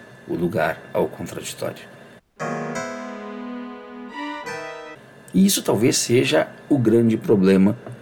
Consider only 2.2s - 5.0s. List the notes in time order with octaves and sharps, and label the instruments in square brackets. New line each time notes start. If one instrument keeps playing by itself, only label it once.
[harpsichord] A#2 D#3 F#3 [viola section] G#3 B3
[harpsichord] E4 C5 F#5
[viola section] D4 A#5 B5
[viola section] D#3 D#4 E5 [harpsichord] B4 G5 A5